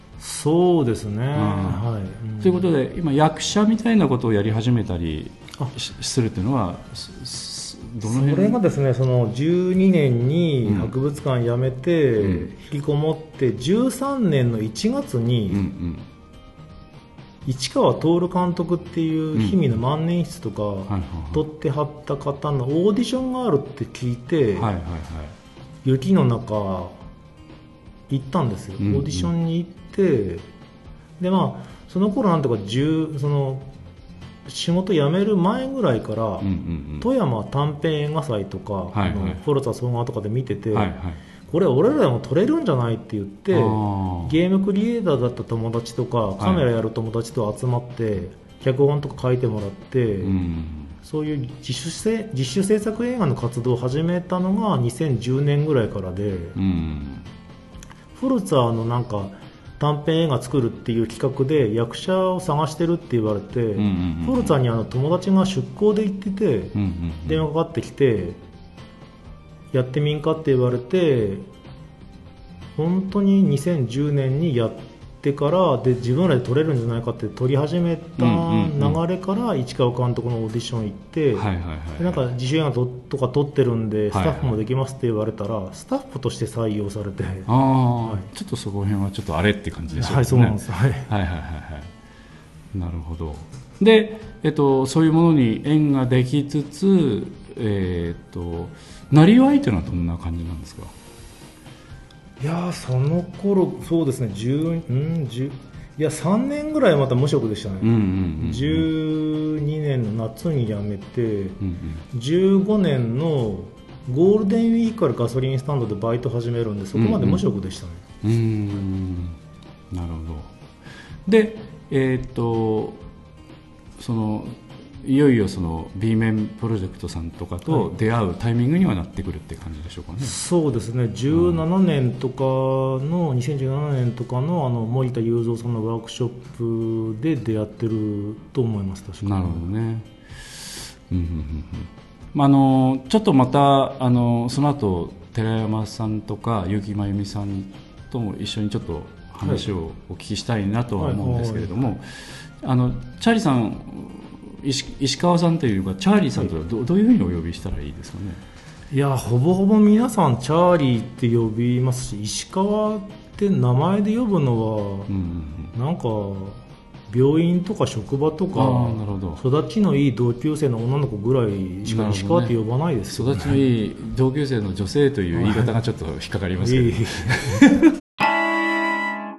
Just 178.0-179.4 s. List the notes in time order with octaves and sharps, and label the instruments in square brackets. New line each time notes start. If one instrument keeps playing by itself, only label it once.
[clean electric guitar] G#3 C#4 D4 [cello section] E4 [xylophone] G#5 A5 [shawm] B5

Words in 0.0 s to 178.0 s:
そうですね、ん。はい、うん。ということで今役者みたいなことをやり始めたりするっていうのはどの辺？それがですねその12年にうん。博物館辞めて、うん。引きこもって13年の1月に、うんうん。市川徹監督っていう氷見の万年筆とか、はいはい撮ってはった方のオーディションがあるって聞いて、雪の中行ったんですよ、オーディションに行って でまあその頃なんとか10その 仕事辞める前ぐらいから、うんうんうん。富山短編映画祭とか、はいはい。あのフォルツァ総合とかで見てて、はいはい。これ俺らでも撮れるんじゃないって言ってゲームクリエイターだった友達とかカメラやる友達と集まって、脚本とか書いてもらって、うん。そういう自主制自主制作映画の活動を始めたのが2010年ぐらいからで、うん。フルツァーのなんか短編映画作るっていう企画で役者を探してるって言われて、んうんうんフルツァーにあの友達が出向で行ってて、うんうん電話かかってきてやってみんかって言われて 本当に2010年にやって からで自分らで撮れるんじゃないかって撮り始めた流れから市川監督のオーディション行って、なんか自主映画ととか撮ってるんでスはい。タッフもできますって言われたら、スタッフとして採用されて、はああ、はい。ちょっとそこら辺はちょっとあれって感じですよね。いそうなんです、はい、はいはいはいはい。なるほど。で、えっと、そういうものに縁ができつつえーっとなりわいというのはどんな感じなんですか？いやーその頃そうですね10うん10 いや3年ぐらいまた無職でしたね、うんうんう ん12年の夏に辞めてうん 15年の ゴールデンウィークからガソリンスタンドでバイト始めるんでそこまで無職でしたね、うん。うーん。なるほど。でえーっとその いよいよその B 面プロジェクトさんとかと出会うタイミングにはなってくるって感じでしょうかね、そうですね。17年とかの2017年とかのあの森田雄三さんのワークショップで出会ってると思います確か。なるほどね。うんうんうんうん。まあ、あのちょっとまたあのその後寺山さんとか結城真由美さんとも一緒にちょっと話をお聞きしたいなとは思うんですけれども、あのチャーリーさん石石川さんというかチャーリーさんとはど,、どういうふうにお呼びしたらいいですかね？いやほぼほぼ皆さんチャーリーって呼びますし石川って名前で呼ぶのは、なんか病院とか職場と。か育ちのいい同級生の女の子ぐらいしか石川って呼ばないですよ育ちのいい同級生の女性という言い方がちょっと引っかかりますけど、